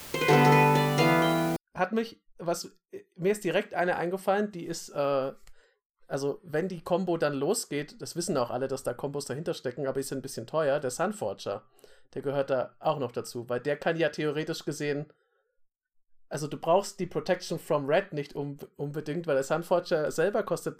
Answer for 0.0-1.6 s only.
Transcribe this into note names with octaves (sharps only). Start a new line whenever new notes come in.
C5
B4
D3 G3 B3 A4
A4
B4
D5
E3 B3 F5
G5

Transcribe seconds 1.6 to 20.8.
Hat mich, was, mir ist direkt eine eingefallen, die ist, äh, also wenn die Combo dann losgeht, das wissen auch alle, dass da Kombos dahinter stecken, aber ist ein bisschen teuer, der Sunforger, der gehört da auch noch dazu, weil der kann ja theoretisch gesehen also du brauchst die Protection from Red nicht um, unbedingt, weil der Sunforger selber kostet